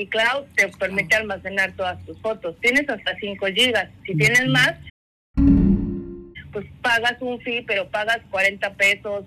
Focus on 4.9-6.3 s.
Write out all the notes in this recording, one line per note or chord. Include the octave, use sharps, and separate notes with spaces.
C#4
G3
F4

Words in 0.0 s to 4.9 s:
iCloud, te permite almacenar todas tus fotos. Tienes hasta 5 gigas. Si tienes más,